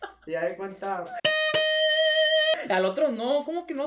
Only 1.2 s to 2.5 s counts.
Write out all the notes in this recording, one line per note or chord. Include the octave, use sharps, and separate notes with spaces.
D#5
D#5